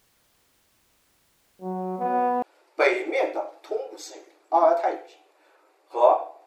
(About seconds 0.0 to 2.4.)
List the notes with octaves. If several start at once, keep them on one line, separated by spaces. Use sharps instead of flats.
F#3
B3